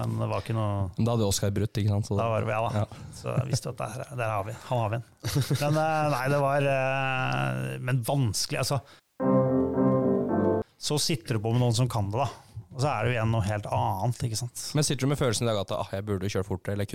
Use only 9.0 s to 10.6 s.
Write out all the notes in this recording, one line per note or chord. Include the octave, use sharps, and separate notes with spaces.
C3 G3 C4
F2
C3 G3 C4
G1
G2 F3 A3